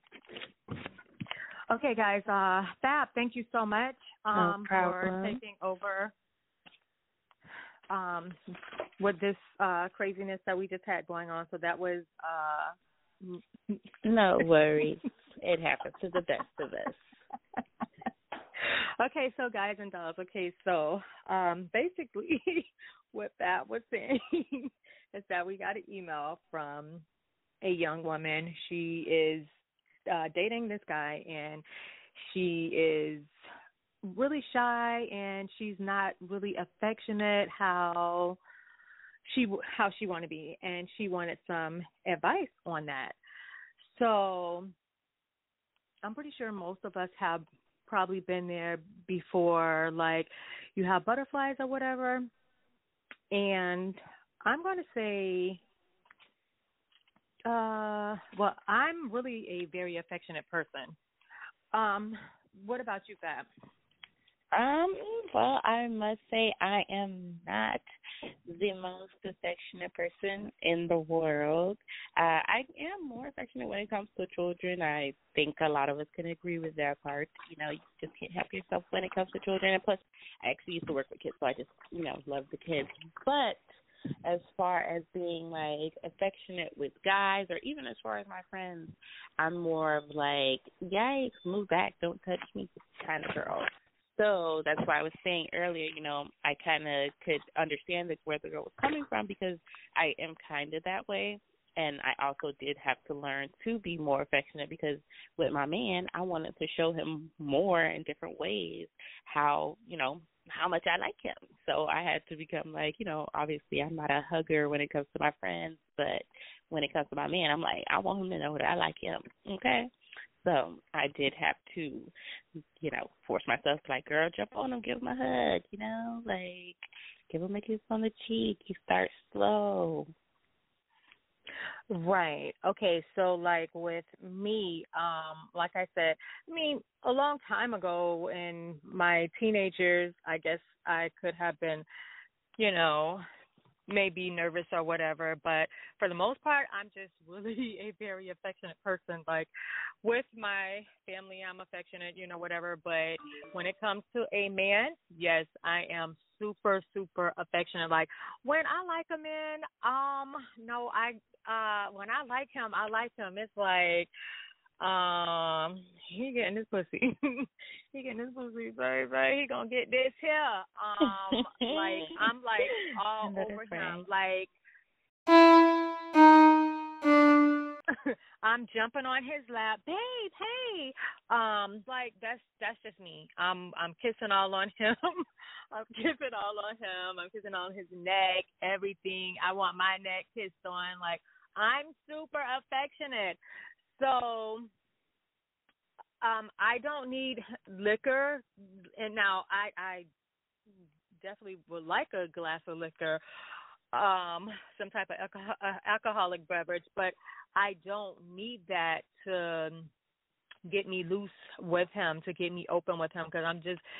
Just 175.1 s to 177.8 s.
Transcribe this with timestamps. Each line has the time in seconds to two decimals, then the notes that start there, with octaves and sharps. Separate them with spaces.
175.28 E4
176.15 D#4
177.03 D4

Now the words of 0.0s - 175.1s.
Okay, guys. Uh, Fab, thank you so much um, no for taking over um, with this uh, craziness that we just had going on. So that was uh, no worries. it happens to the best of us. okay, so guys and dolls. Okay, so um, basically, what that was saying is that we got an email from a young woman. She is uh, dating this guy, and she is really shy, and she's not really affectionate how she how she want to be, and she wanted some advice on that. So I'm pretty sure most of us have probably been there before. Like you have butterflies or whatever, and I'm going to say, uh, well, I'm really a very affectionate person. Um, what about you, Fab? Um, well, I must say I am not the most affectionate person in the world. Uh, I am more affectionate when it comes to children. I think a lot of us can agree with that part. You know, you just can't help yourself when it comes to children. And plus, I actually used to work with kids, so I just, you know, love the kids. But as far as being like affectionate with guys or even as far as my friends, I'm more of like, yikes, move back, don't touch me kind of girl. So that's why I was saying earlier, you know, I kind of could understand where the girl was coming from because I am kind of that way. And I also did have to learn to be more affectionate because with my man, I wanted to show him more in different ways how, you know, how much I like him. So I had to become like, you know, obviously I'm not a hugger when it comes to my friends, but when it comes to my man, I'm like, I want him to know that I like him. Okay? So I did have to, you know, force myself to like, girl, jump on him, give him a hug, you know, like give him a kiss on the cheek. You start slow. Right. Okay. So like with me, um, like I said, I mean, a long time ago in my teenagers, I guess I could have been, you know, maybe nervous or whatever, but for the most part, I'm just really a very affectionate person. Like with my family, I'm affectionate, you know, whatever. But when it comes to a man, yes, I am super, super affectionate. Like when I like a man, um, no, I, uh, when I like him, I like him. It's like, um, he getting his pussy. he getting his pussy, baby. He gonna get this here. Um, like I'm like all over him. Like